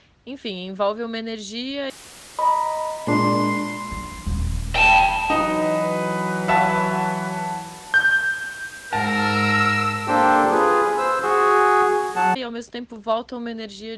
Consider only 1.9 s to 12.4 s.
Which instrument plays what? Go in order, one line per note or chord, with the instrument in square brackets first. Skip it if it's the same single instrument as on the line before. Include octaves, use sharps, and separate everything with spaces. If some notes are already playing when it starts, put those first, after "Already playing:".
[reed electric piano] D#5 A#5 [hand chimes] B5
[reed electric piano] A#2 G#3 D4 [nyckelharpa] C6
[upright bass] E4
D#1
[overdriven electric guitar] G5 A5
[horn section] E3 F#3 B4 [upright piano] D#4
[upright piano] C#5 E5 B5 [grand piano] F#5 A5
[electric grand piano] G6
[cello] G#2 [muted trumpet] A#4 [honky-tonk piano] A5 [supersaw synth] E6
[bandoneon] A#3 D4 G4 A4 C5 G5
F4 G#4 B4
C5 E6
F#4 G#4
F#3 F#5 A5